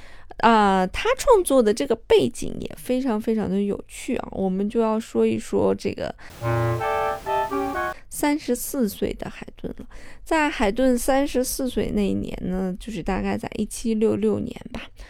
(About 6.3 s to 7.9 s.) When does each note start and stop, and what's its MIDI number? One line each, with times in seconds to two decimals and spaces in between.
6.42 6.74 41
6.42 6.74 46
6.80 7.11 69
6.80 7.11 74
6.80 7.11 76
6.80 7.11 79
6.80 7.11 80
7.26 7.42 67
7.26 7.42 75
7.26 7.42 76
7.26 7.42 81
7.51 7.70 61
7.51 7.70 67
7.74 7.89 65
7.74 7.89 75
7.74 7.89 78
7.74 7.89 80
7.74 7.89 85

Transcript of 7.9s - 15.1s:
三十四岁的海顿了。在海顿三十四岁那一年呢，就是大概在一七六六年吧。